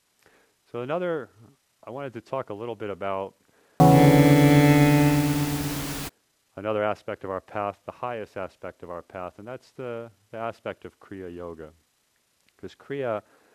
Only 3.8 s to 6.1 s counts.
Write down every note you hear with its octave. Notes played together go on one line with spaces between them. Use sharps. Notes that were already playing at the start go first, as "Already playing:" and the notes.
Already playing: E2 C#3 E3 B3
D3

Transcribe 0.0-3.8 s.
So another, I wanted to talk a little bit about